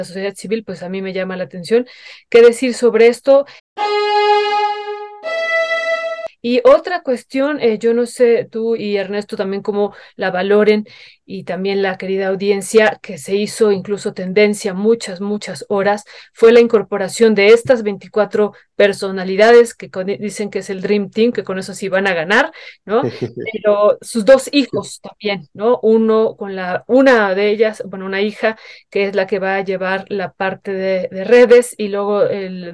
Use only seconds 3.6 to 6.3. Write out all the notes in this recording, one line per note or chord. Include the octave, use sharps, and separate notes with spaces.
G#4
E5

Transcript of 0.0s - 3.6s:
sociedad civil, pues a mí me llama la atención. ¿Qué decir sobre esto?